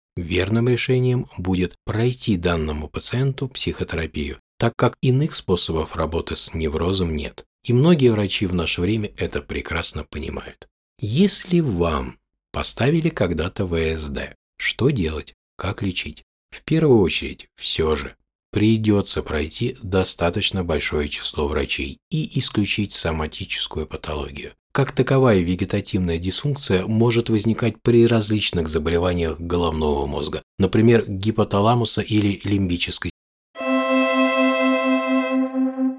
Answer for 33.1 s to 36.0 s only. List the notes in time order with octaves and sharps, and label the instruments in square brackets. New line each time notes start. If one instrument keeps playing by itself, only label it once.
[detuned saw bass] C4 [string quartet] C5 E5